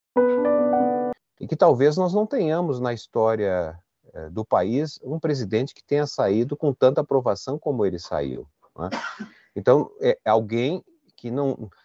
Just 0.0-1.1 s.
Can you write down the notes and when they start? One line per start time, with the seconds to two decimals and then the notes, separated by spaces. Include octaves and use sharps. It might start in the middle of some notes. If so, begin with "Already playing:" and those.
0.16 B3 B4
0.37 D4
0.45 D5
0.58 B3
0.73 F#5
0.80 B3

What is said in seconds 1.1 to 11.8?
e que talvez nós não tenhamos na história é, do país um presidente que tenha saído com tanta aprovação como ele saiu. É? Então, é alguém que não